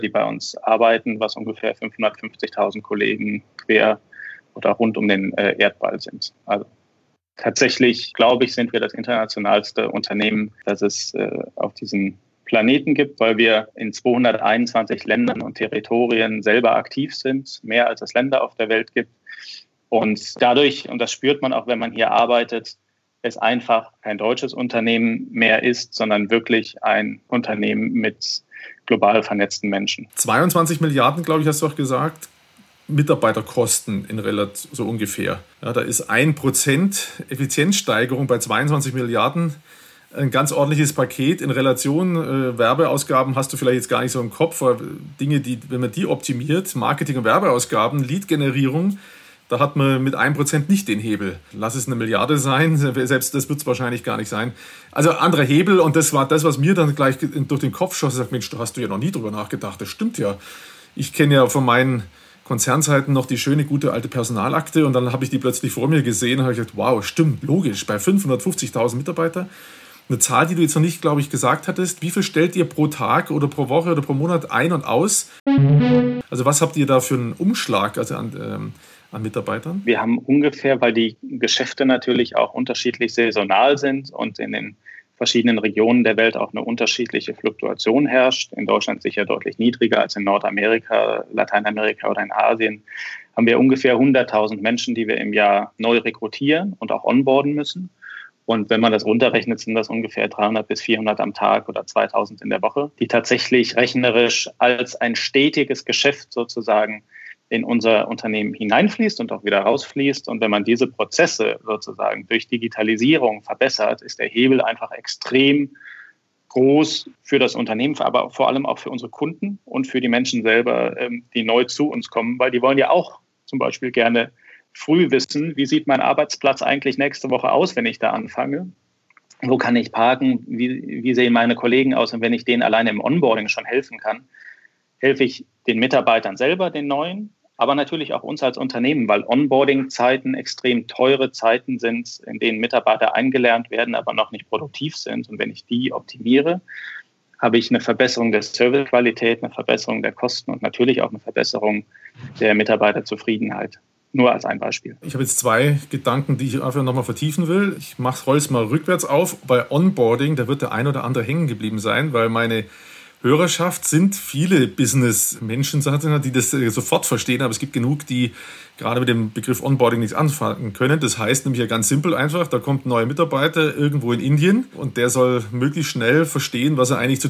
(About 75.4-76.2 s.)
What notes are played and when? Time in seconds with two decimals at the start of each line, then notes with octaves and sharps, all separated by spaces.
75.47 C#4
75.58 C#3
75.69 D3
75.80 B3